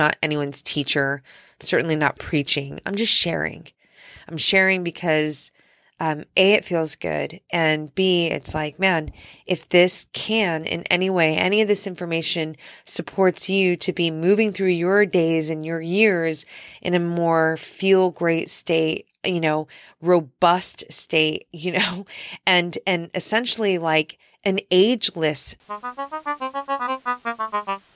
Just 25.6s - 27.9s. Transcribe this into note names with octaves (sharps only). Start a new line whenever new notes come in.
G#3
B3
C#4
D#4
D4
C4
C#4
C#4
B3
C4
B3
A#3
A3
G#3
G3